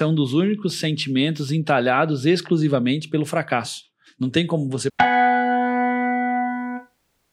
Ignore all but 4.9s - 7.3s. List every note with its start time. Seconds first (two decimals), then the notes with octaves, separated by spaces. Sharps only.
5.00 B3 F#5 G#5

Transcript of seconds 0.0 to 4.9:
é um dos únicos sentimentos entalhados exclusivamente pelo fracasso. Não tem como você